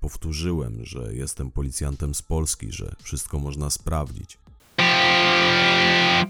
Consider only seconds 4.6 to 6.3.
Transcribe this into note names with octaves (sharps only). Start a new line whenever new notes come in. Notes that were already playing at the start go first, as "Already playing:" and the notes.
F3 G4